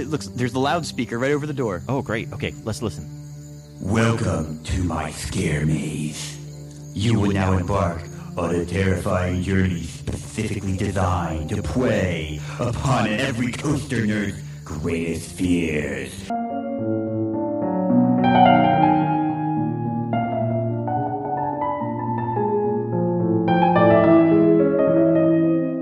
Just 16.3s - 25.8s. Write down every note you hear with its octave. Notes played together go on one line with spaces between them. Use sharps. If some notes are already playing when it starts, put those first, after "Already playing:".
Already playing: A#3 F5
C#4
A2
A2
D4
F#3
B2
F#3
G5
F#5
D#3 F5
G5
D#3
G#5
D#3
D#3
A#2
A#2
A#2 F5
E5
A#2
E5
D4
F#5
C#3
F#5
D4 F#5
A5
G#5
D4
B5
A#2 A#5
A5
A#2
A5
G#3 G#5
A#2
F3
A2
F3 G5
G#5
A2 D5
E5
E3 E5
G#3
C#4
D#5
E3
E5
E3 D#5
C4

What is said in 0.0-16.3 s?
It looks there's the loudspeaker right over the door. Oh, great. Okay, let's listen. Welcome to my scare maze. You will now embark on a terrifying journey specifically designed to prey upon every coaster nerd's greatest fears.